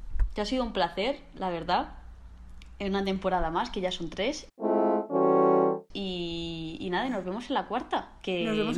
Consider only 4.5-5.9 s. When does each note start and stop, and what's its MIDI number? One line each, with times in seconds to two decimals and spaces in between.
4.60 4.98 56
4.60 4.98 57
4.60 4.98 60
4.60 4.98 64
4.60 4.98 65
5.10 5.72 52
5.10 5.72 55
5.10 5.72 61
5.10 5.72 66
5.10 5.72 69
5.10 5.72 72